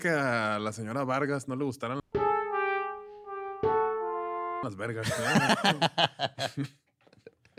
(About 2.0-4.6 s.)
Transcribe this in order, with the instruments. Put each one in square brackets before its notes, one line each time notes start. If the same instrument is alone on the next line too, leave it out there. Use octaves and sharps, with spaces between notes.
[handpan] G#4 [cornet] A4
[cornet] G4
G4
[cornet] F#4 [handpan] A4
[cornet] F4